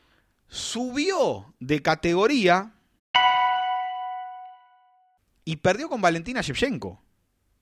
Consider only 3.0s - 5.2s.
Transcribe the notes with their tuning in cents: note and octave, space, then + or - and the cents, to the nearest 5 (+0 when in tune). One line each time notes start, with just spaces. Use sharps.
F#5 +0 B5 +0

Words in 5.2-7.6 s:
y perdió con Valentina Shevchenko.